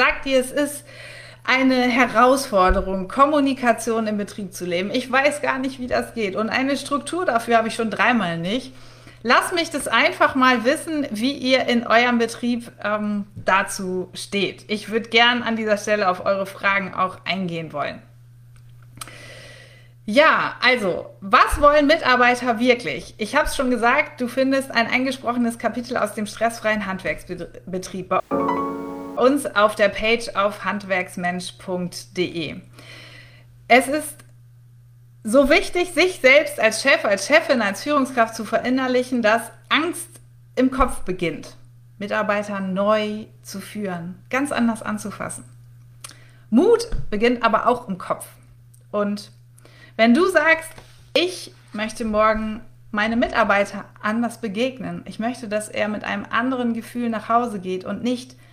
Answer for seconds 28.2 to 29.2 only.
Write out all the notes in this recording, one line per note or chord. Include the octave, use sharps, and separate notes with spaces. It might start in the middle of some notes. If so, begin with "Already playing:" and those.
F#2 F3 A3 C#4 D6
C#6
B5
C#6